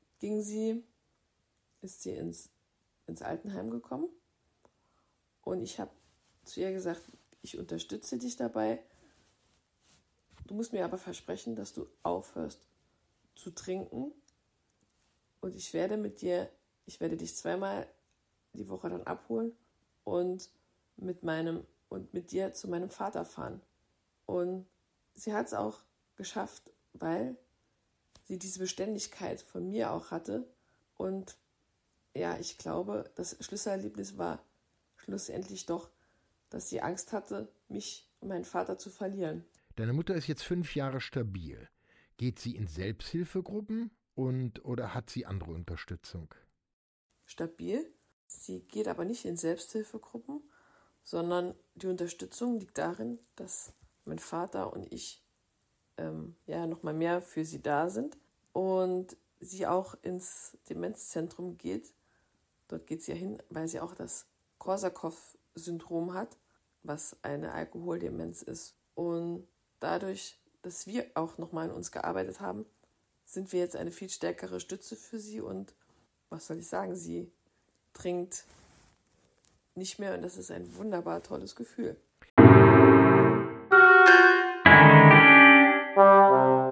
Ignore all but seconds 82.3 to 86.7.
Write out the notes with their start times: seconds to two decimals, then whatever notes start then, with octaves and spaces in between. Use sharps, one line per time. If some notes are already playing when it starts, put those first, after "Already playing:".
82.38 F#2 A2 C3
83.72 F#4 G4 F6
84.06 F4 G6
84.66 D3 D#3 G#3 C#4 E4
85.11 C#4 D4 G4
85.97 G3
86.30 C3